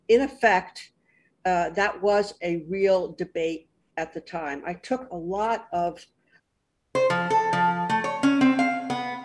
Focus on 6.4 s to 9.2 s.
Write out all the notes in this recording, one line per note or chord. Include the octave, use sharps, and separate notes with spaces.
C5
F3
A4
F3
A3
C#5
C#4
C4
F5
B3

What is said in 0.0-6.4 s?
in effect, uh, that was a real debate at the time. I took a lot of